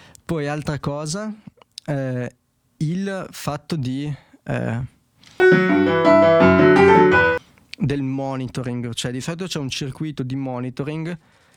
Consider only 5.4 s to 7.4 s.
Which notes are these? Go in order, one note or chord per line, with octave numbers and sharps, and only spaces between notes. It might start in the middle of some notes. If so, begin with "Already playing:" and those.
Already playing: F#4
F#3
G2
E3
G2 E4
E3
F#2
D3 F#3
F#2 G4
A4
D3 F#3
E2 B4